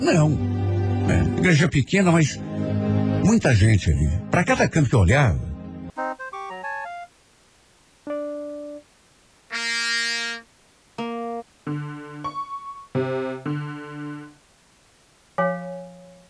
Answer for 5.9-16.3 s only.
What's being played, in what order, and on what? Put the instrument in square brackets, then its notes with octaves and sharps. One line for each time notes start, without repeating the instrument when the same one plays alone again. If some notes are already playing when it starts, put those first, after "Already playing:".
[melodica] C4 D#4
C5
G4 C#6 D6
F#3 A#5
C#5 G#5 A5
F5
[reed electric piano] D4 D5
[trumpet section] A#3
[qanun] A#3
[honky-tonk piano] D3
C#6
C3
D3
[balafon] F3 [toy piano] C#5 F5 G#5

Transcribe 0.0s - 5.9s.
Não. É, igreja pequena, mas muita gente ali. Para cada canto que eu olhava,